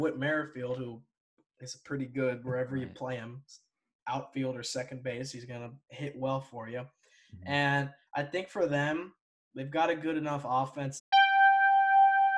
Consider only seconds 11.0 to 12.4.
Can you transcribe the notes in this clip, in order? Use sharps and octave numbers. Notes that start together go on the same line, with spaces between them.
G5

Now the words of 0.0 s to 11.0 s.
Whit Merrifield, who is pretty good wherever you play him, outfield or second base. He's gonna hit well for you. Mhm. And I think for them, they've got a good enough offense